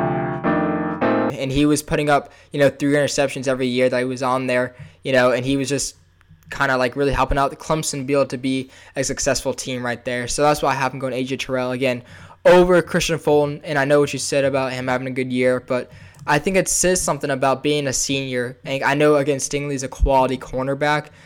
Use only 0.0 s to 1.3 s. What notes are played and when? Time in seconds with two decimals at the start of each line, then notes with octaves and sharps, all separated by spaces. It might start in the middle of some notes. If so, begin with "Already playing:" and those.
Already playing: D2 C3 F3
0.44 F2 D#3 A3 D4
1.01 A#2 A3 C4 D#4